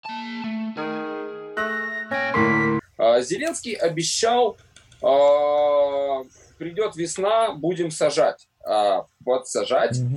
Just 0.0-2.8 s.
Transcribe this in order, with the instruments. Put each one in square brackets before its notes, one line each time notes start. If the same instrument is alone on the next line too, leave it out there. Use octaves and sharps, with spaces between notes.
[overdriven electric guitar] A#3 A5
A3
[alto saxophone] D#3 [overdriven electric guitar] G#4
[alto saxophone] A3 [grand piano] F#6 [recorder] A#6
[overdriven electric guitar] A#2 G5 [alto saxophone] C#4 [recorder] A#6
[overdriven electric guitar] D2 D5 [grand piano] A2 A#4 C6 [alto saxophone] A#3 [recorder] B6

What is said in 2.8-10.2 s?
Э, Зеленский обещал, э, придет весна, будем сажать. А под сажать mm-hmm.